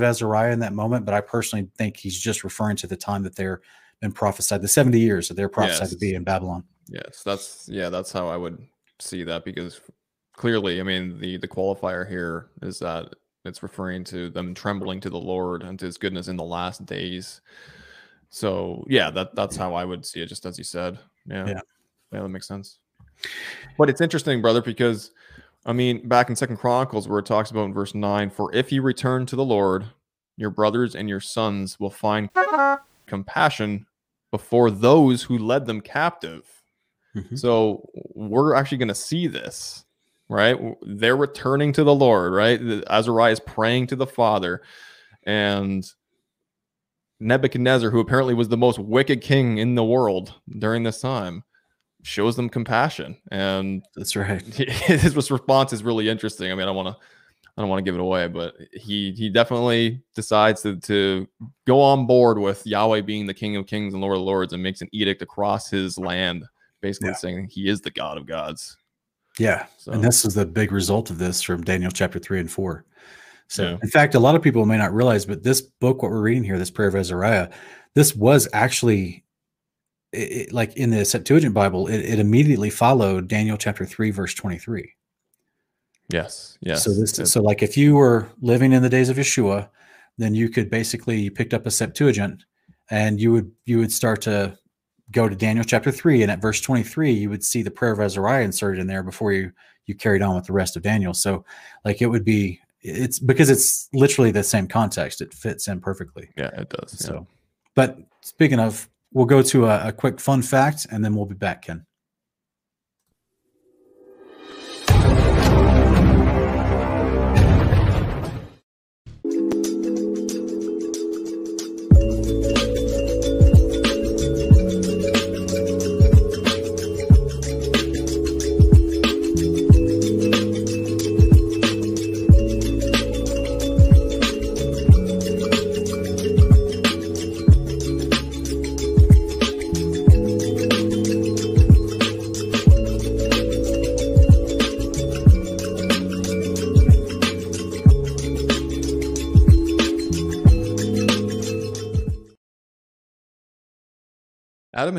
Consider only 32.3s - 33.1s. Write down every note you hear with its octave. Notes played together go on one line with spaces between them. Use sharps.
F#4
C#5
G#4
D#4
C#4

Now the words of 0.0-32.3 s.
Azariah in that moment, but I personally think he's just referring to the time that they're been prophesied, the 70 years that they're prophesied to be in Babylon. Yes, that's yeah, that's how I would see that because clearly, I mean, the the qualifier here is that it's referring to them trembling to the Lord and to His goodness in the last days. So yeah, that that's how I would see it, just as you said. Yeah, Yeah. yeah, that makes sense. But it's interesting, brother, because I mean, back in Second Chronicles, where it talks about in verse nine, for if you return to the Lord, your brothers and your sons will find